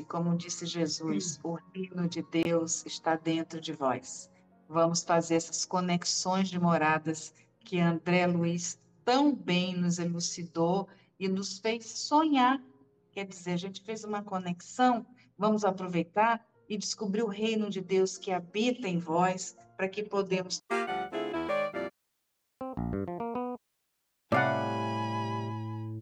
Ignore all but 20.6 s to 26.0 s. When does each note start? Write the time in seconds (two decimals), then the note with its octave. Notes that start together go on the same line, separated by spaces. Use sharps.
20.70 A#3 F4 G4
20.88 D2 F3 G3 F#5
21.12 D3 A3 C4 E4 F4 G#4
21.33 E2 E4
21.48 D#3 G#3 A#4 C#5 D5
21.73 F2 A#2 G3 E4 D5 F5
22.61 C4
22.77 A#1
22.93 G2
23.08 F3
23.20 A#3
23.35 B3
24.32 A2 C3 G3 D5 F5 F#5 G#5 B5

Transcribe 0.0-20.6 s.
como disse Jesus, o reino de Deus está dentro de vós. Vamos fazer essas conexões de moradas que André Luiz tão bem nos elucidou e nos fez sonhar. Quer dizer, a gente fez uma conexão, vamos aproveitar e descobrir o reino de Deus que habita em vós, para que podemos